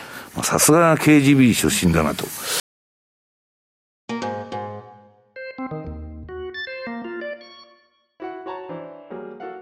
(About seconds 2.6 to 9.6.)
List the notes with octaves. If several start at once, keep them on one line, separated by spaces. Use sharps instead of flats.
A#3
G#2
G#2
C5
C4
D#3
D#2
F#4
A6
C5
A#3
F4
D5
C#6
E4 F#4 F#5
F#4 C#5 A5 A#5
E3 D4 C5
F#3 G3 A#3 G#4
F#4 A4 A#4 F5 F#5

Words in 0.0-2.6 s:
さすが KGB 出身だなと。